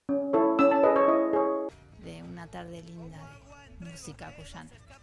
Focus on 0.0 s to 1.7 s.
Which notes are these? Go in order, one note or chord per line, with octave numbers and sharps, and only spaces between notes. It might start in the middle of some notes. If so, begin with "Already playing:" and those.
C#4
E4 A4 C#5
C#4 E6
A5
G#4 B4 D#5
C#5
E4 D#5
G#4 C#5